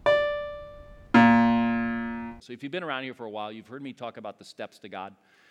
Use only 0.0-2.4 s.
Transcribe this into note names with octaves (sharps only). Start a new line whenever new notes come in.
D5
A#2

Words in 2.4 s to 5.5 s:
So if you've been around here for a while, you've heard me talk about the steps to God